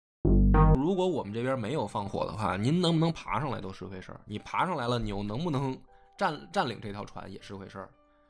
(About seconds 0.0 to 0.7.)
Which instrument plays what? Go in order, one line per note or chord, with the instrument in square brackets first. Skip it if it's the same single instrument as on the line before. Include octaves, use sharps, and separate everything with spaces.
[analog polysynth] G1
D#3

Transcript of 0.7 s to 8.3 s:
如果我们这边没有放火的话，您能不能爬上来都是回事儿。你爬上来了，你又能不能占占领这条船也是回事儿。